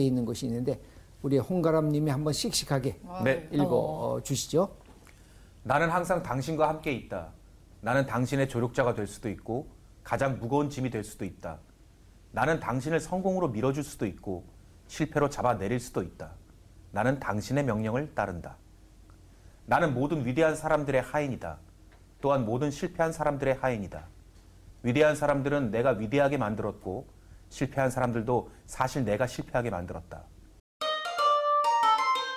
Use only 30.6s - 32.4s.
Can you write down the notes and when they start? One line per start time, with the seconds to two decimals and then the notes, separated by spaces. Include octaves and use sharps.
30.81 D#5
31.05 F5
31.18 D5
31.64 A#5
31.83 A4
31.98 C6
32.15 C5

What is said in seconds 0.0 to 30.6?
있는 것이 있는데 우리 홍가람님이 한번 씩씩하게 네. 읽어 어, 주시죠. 나는 항상 당신과 함께 있다. 나는 당신의 조력자가 될 수도 있고 가장 무거운 짐이 될 수도 있다. 나는 당신을 성공으로 밀어줄 수도 있고 실패로 잡아내릴 수도 있다. 나는 당신의 명령을 따른다. 나는 모든 위대한 사람들의 하인이다. 또한 모든 실패한 사람들의 하인이다. 위대한 사람들은 내가 위대하게 만들었고 실패한 사람들도 사실 내가 실패하게 만들었다.